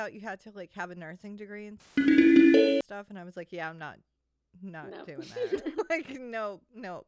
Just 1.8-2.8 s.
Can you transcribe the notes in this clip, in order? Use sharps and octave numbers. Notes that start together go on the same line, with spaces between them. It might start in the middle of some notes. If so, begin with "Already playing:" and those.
C#4
D#4
C#4 E4
C#4 E4
A4 C#5